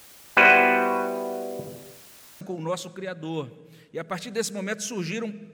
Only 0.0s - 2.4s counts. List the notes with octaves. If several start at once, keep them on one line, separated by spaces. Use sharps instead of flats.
G3 B3 E4 F#4 B4 C5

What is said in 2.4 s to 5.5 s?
com o nosso Criador. E a partir desse momento surgiram